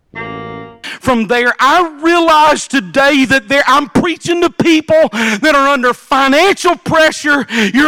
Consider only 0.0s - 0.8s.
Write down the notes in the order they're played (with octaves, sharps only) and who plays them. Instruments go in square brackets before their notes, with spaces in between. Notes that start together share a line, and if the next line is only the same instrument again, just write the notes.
[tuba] A1 [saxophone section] F#2 A#3